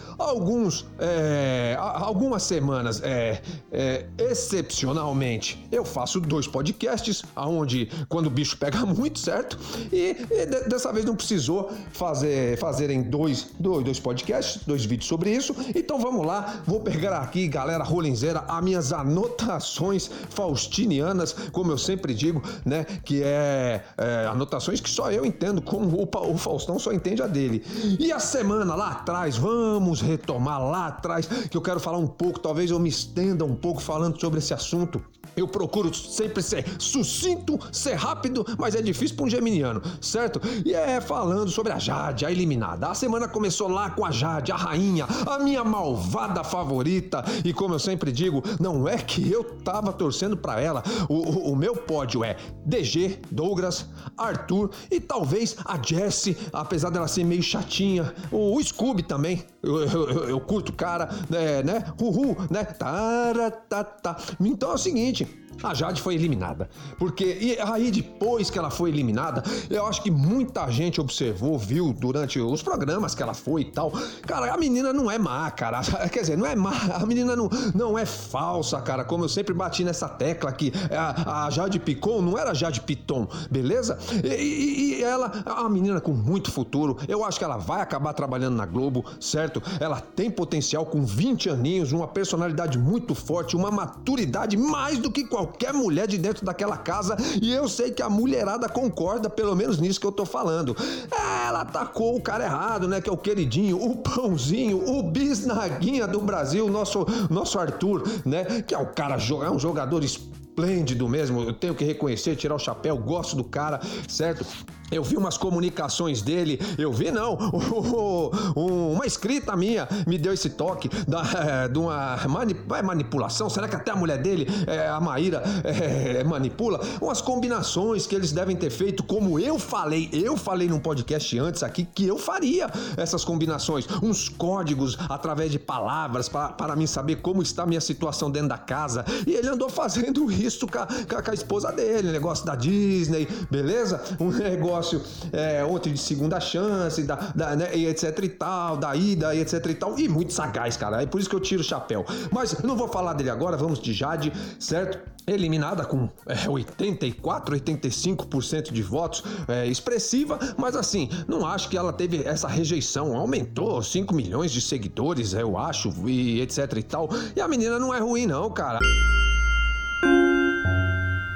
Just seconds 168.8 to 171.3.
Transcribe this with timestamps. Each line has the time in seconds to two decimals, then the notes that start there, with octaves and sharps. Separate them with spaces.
168.81 A1 F6 C7 F7
170.03 C#4 F4 G6
170.65 F#2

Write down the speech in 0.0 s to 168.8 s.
Alguns, é, algumas semanas, é, é, excepcionalmente, eu faço dois podcasts, aonde quando o bicho pega muito, certo? E, e dessa vez não precisou fazer fazerem dois, dois, dois podcasts, dois vídeos sobre isso. Então vamos lá, vou pegar aqui, galera rolinzeira, as minhas anotações faustinianas, como eu sempre digo, né? Que é, é anotações que só eu entendo, como o, o Faustão só entende a dele. E a semana lá atrás, vamos retomar lá atrás, que eu quero falar um pouco, talvez eu me estenda um pouco falando sobre esse assunto. Eu procuro sempre ser sucinto, ser rápido, mas é difícil para um geminiano, certo? E é falando sobre a Jade, a eliminada. A semana começou lá com a Jade, a rainha, a minha malvada favorita. E como eu sempre digo, não é que eu tava torcendo para ela. O, o, o, meu pódio é DG, Douglas, Arthur e talvez a Jessie, apesar dela ser meio chatinha. O, o Scooby também. Eu, eu, eu, eu curto o cara, né? né? Uhul, né? Taratata. Então é o seguinte a Jade foi eliminada. Porque aí depois que ela foi eliminada, eu acho que muita gente observou, viu durante os programas que ela foi e tal. Cara, a menina não é má, cara. Quer dizer, não é má, a menina não, não é falsa, cara. Como eu sempre bati nessa tecla aqui, a, a Jade Picon não era Jade Piton, beleza? E, e, e ela, a menina com muito futuro, eu acho que ela vai acabar trabalhando na Globo, certo? Ela tem potencial com 20 aninhos, uma personalidade muito forte, uma maturidade mais do que qualquer qualquer mulher de dentro daquela casa e eu sei que a mulherada concorda, pelo menos nisso que eu tô falando. Ela atacou o cara errado, né? Que é o queridinho, o pãozinho, o bisnaguinha do Brasil, nosso, nosso Arthur, né? Que é o cara, é um jogador esplêndido mesmo. Eu tenho que reconhecer, tirar o chapéu, gosto do cara, certo? Eu vi umas comunicações dele, eu vi não, uma escrita minha me deu esse toque da, é, de uma manipulação. Será que até a mulher dele, é, a Maíra, é, manipula? Umas combinações que eles devem ter feito, como eu falei, eu falei num podcast antes aqui que eu faria essas combinações, uns códigos através de palavras para mim saber como está a minha situação dentro da casa. E ele andou fazendo isso com a, com a esposa dele, negócio da Disney, beleza? Um negócio negócio é, ontem de segunda chance, da, da, né, e etc e tal, da ida e etc e tal, e muito sagaz, cara. É por isso que eu tiro o chapéu. Mas não vou falar dele agora, vamos de Jade, certo? eliminada com é, 84, 85% de votos, é, expressiva, mas assim, não acho que ela teve essa rejeição. Aumentou 5 milhões de seguidores, eu acho, e etc e tal. E a menina não é ruim, não, cara.